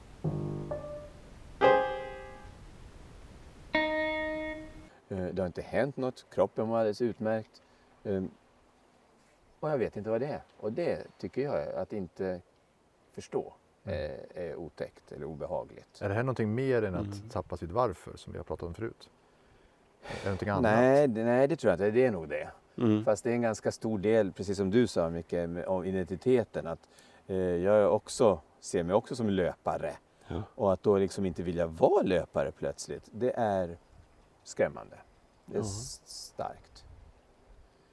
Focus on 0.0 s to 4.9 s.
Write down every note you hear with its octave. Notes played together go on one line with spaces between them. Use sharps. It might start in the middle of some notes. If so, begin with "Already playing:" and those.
G1
D5
G4 G#4 C5
D#4